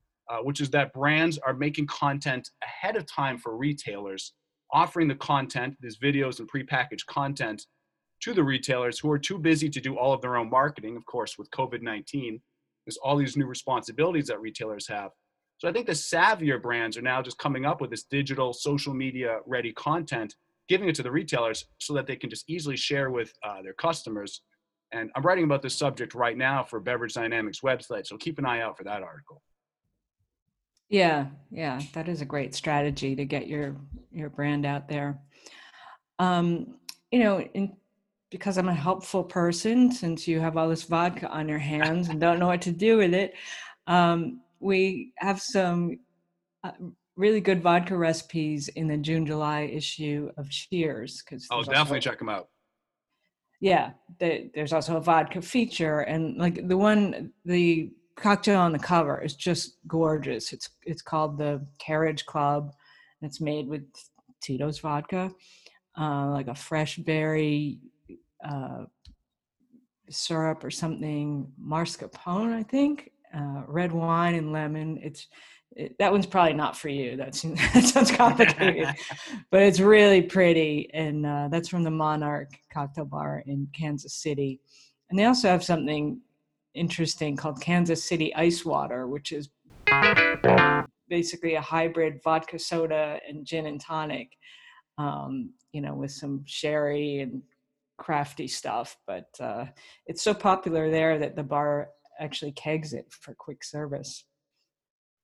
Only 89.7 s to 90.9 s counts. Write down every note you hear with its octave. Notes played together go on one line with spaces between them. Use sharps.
C#3 G#4
G#3 A#4 B4 E5
D4 E4 B4
B1 F#2
D3 C4 F4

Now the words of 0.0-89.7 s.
uh, which is that brands are making content ahead of time for retailers, offering the content, these videos and prepackaged content to the retailers who are too busy to do all of their own marketing, of course, with COVID 19. There's all these new responsibilities that retailers have. So I think the savvier brands are now just coming up with this digital social media ready content, giving it to the retailers so that they can just easily share with uh, their customers. And I'm writing about this subject right now for Beverage Dynamics website, so keep an eye out for that article. Yeah, yeah, that is a great strategy to get your your brand out there. Um, you know, in, because I'm a helpful person, since you have all this vodka on your hands and don't know what to do with it, um, we have some uh, really good vodka recipes in the June July issue of Cheers. Because I'll definitely check them out. Yeah, the, there's also a vodka feature, and like the one the cocktail on the cover is just gorgeous. It's it's called the Carriage Club, and it's made with Tito's vodka, uh, like a fresh berry uh, syrup or something, mascarpone, I think, uh, red wine and lemon. It's it, that one's probably not for you. That's that sounds complicated, but it's really pretty, and uh, that's from the Monarch Cocktail Bar in Kansas City. And they also have something interesting called Kansas City Ice Water, which is